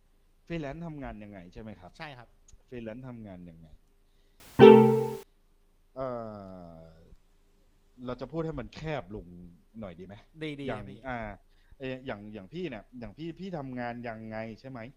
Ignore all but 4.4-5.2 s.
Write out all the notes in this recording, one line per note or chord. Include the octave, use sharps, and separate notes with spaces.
C3 A3 G4 A4 A#4